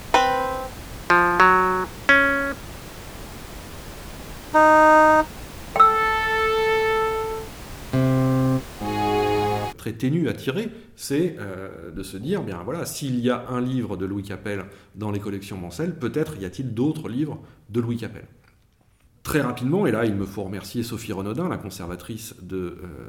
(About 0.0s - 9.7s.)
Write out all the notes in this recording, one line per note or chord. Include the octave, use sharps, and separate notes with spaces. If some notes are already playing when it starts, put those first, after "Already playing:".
C4 B4
F3
F#3
C#4
D#4
A4 G5 E6
C3
G#2 F#4 G#4